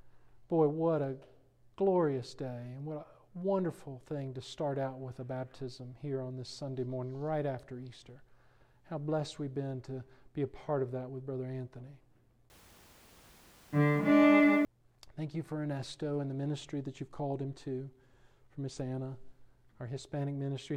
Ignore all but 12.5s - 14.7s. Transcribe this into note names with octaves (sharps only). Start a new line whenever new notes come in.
D3
G#3 D4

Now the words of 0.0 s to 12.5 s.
Boy, what a glorious day, and what a wonderful thing to start out with a baptism here on this Sunday morning, right after Easter. How blessed we've been to be a part of that with Brother Anthony.